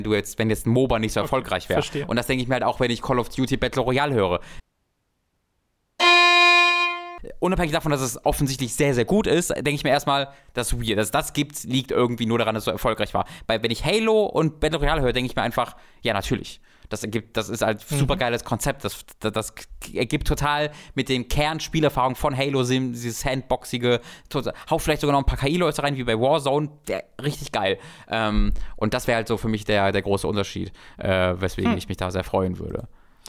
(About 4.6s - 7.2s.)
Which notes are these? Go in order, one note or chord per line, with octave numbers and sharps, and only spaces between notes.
F4